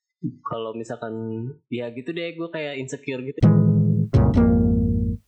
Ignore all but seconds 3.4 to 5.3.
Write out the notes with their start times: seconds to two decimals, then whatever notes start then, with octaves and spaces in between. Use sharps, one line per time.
3.42 A2 D#3 E3 G#3
4.14 C2 F#2 A#2 C#3
4.34 G#1 F2 A#3